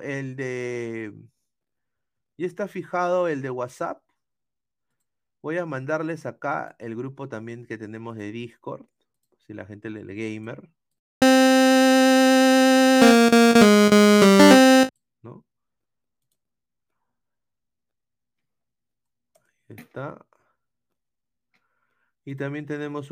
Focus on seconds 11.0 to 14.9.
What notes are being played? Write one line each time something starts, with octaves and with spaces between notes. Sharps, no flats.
C4
A#3
A#3
A#3
G#3
G#3
G3
D4
C4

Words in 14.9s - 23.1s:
¿no? Está. Y también tenemos